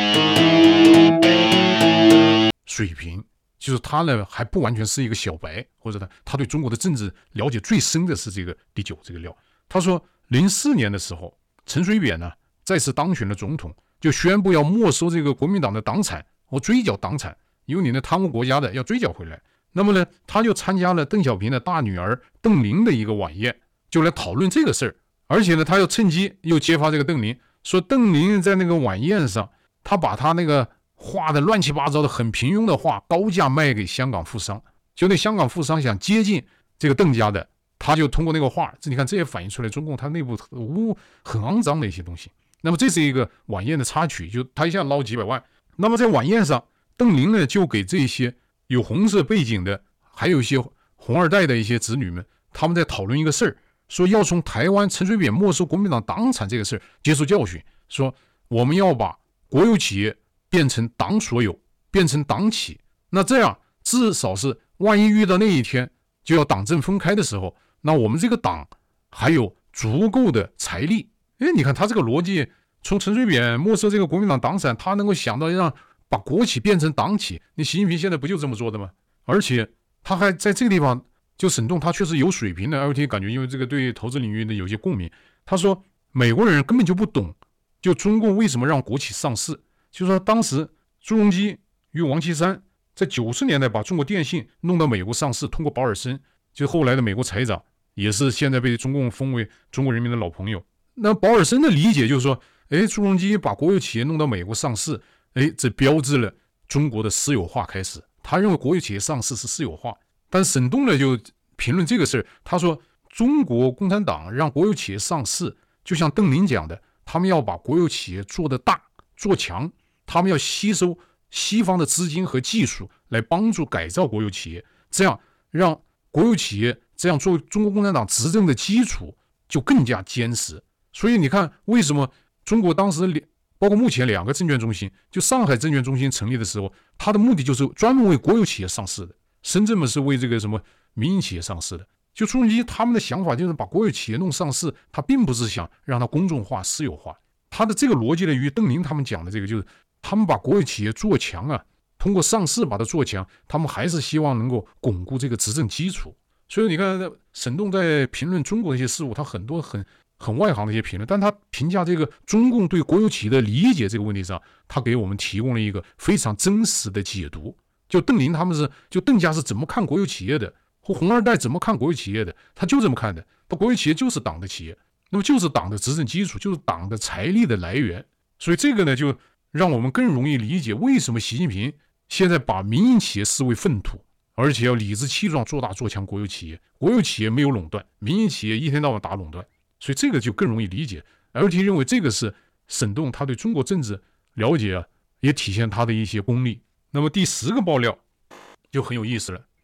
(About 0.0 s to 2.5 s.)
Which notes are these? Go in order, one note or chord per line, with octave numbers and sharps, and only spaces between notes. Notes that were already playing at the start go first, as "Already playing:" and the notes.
Already playing: G#2
D#3
E3
E3
D#3
E3
A2 F3
F#3
E3
D#3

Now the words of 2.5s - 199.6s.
水平。就是他呢，还不完全是一个小白，或者他他对中国的政治了解最深的是这个第九这个料。他说，零四年的时候，陈水扁呢再次当选了总统，就宣布要没收这个国民党的党产，我追缴党产，因为你那贪污国家的要追缴回来。那么呢，他就参加了邓小平的大女儿邓玲的一个晚宴，就来讨论这个事儿。而且呢，他又趁机又揭发这个邓玲，说邓玲在那个晚宴上，他把他那个。画的乱七八糟的，很平庸的画，高价卖给香港富商。就那香港富商想接近这个邓家的，他就通过那个画。这你看，这也反映出来中共他内部污很肮脏的一些东西。那么这是一个晚宴的插曲，就他一下捞几百万。那么在晚宴上，邓玲呢就给这些有红色背景的，还有一些红二代的一些子女们，他们在讨论一个事儿，说要从台湾陈水扁没收国民党党产这个事儿接受教训，说我们要把国有企业。变成党所有，变成党企，那这样至少是万一遇到那一天就要党政分开的时候，那我们这个党还有足够的财力。哎，你看他这个逻辑，从陈水扁没收这个国民党党产，他能够想到让把国企变成党企，你习近平现在不就这么做的吗？而且他还在这个地方 就沈栋他确实有水平的，LT 感觉因为这个对投资领域的有些共鸣。他说美国人根本就不懂，就中共为什么让国企上市，就说当时朱镕基与王岐山在九十年代把中国电信弄到美国上市，通过保尔森，就后来的美国财长，也是现在被中共封为中国人民的老朋友。那保尔森的理解就是说，哎，朱镕基把国有企业弄到美国上市，哎，这标志了中国的私有化开始。他认为国有企业上市是私有化。但沈栋呢就评论这个事儿，他说中国共产党让国有企业上市，就像邓宁讲的，他们要把国有企业做得大做强，他们要吸收西方的资金和技术来帮助改造国有企业，这样让国有企业这样作为中国共产党执政的基础就更加坚实。所以你看，为什么中国当时两包括目前两个证券中心，就上海证券中心成立的时候，它的目的就是专门为国有企业上市的。深圳嘛是为这个什么民营企业上市的，就朱镕基他们的想法就是把国有企业弄上市，他并不是想让它公众化、私有化。他的这个逻辑呢，与邓宁他们讲的这个就是，他们把国有企业做强啊，通过上市把它做强，他们还是希望能够巩固这个执政基础。所以你看，沈栋在评论中国的一些事物，他很多很很外行的一些评论，但他评价这个中共对国有企业的理解这个问题上，他给我们提供了一个非常真实的解读。就邓林他们是，就邓家是怎么看国有企业的，或红二代怎么看国有企业的，他就这么看的。他国有企业就是党的企业，那么就是党的执政基础，就是党的财力的来源。所以这个呢，就让我们更容易理解为什么习近平现在把民营企业视为粪土，而且要理直气壮做大做强国有企业。国有企业没有垄断，民营企业一天到晚打垄断，所以这个就更容易理解。LT 认为这个是 沈栋他对中国政治了解啊，也体现他的一些功力。那么第十个爆料就很有意思了。